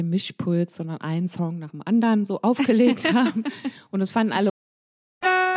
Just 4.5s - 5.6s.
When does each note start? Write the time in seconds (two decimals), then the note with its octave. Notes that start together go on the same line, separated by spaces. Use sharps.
5.23 F#4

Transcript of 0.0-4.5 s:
dem Mischpuls, sondern einen Song nach dem anderen so aufgelegt haben. Und das fanden alle